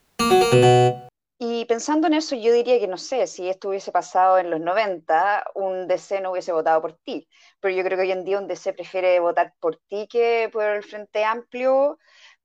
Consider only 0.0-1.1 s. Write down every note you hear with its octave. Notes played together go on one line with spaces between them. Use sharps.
A#3
F#3
A#3
B2
B2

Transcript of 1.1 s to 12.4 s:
y pensando en eso, yo diría que no sé, si esto hubiese pasado en los 90, un DC no hubiese votado por ti. Pero yo creo que hoy en día un DC prefiere votar por ti que por el Frente Amplio.